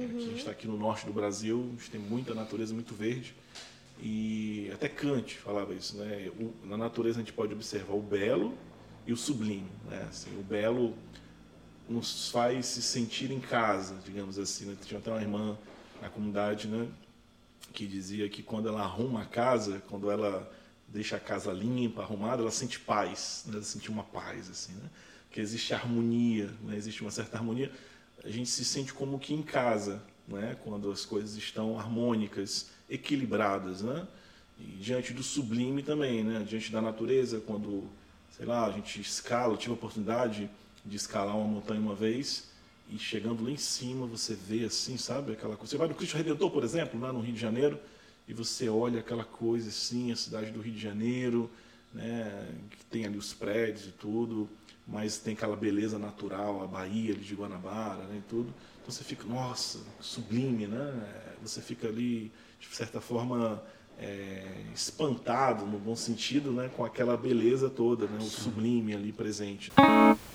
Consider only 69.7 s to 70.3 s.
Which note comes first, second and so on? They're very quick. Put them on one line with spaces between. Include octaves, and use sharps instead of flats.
C#4 D#4 A3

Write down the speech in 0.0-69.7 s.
Aqui, a gente está aqui no norte do Brasil, a gente tem muita natureza muito verde. E até Kant falava isso, né? na natureza a gente pode observar o belo e o sublime, né? Assim, o belo nos faz se sentir em casa, digamos assim. Né? Tinha até uma irmã na comunidade, né? Que dizia que quando ela arruma a casa, quando ela deixa a casa limpa, arrumada, ela sente paz, né? ela sente uma paz, assim, né? Que existe harmonia, né? existe uma certa harmonia. A gente se sente como que em casa, né? Quando as coisas estão harmônicas, equilibradas, né? E diante do sublime também, né? Diante da natureza, quando, sei lá, a gente escala, eu tive a oportunidade de escalar uma montanha uma vez e chegando lá em cima você vê assim, sabe, aquela coisa. Você vai no Cristo Redentor, por exemplo, lá no Rio de Janeiro, e você olha aquela coisa assim, a cidade do Rio de Janeiro, né, que tem ali os prédios e tudo, mas tem aquela beleza natural, a Bahia ali de Guanabara, né, e tudo. Então você fica, nossa, sublime, né? Você fica ali, de certa forma, é, espantado, no bom sentido, né, com aquela beleza toda, né, o sublime ali presente,